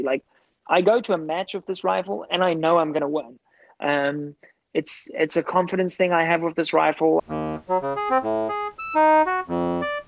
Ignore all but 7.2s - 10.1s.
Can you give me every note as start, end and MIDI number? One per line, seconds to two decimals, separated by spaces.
7.29 7.56 39
7.69 7.77 54
7.82 7.93 49
7.96 8.09 68
8.10 8.18 60
8.23 8.48 45
8.49 8.68 68
8.79 8.94 88
8.95 9.22 63
9.26 9.40 66
9.48 9.81 41
9.82 9.98 74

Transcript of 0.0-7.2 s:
Like I go to a match with this rifle and I know I'm going to win. Um, it's it's a confidence thing I have with this rifle.